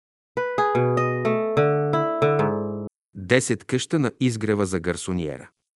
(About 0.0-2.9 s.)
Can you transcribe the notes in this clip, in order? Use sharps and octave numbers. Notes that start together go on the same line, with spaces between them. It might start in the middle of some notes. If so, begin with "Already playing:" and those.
B4
G#4
B2
D#5
A3
D3
E4
D3
G#2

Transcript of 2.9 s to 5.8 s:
Десет къща на изгрева за гарсониера.